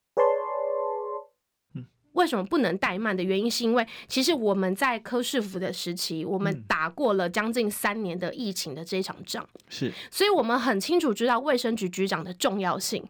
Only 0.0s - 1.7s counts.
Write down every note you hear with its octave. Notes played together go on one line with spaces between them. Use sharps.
G#4 B4 C#5 D5 A5 C6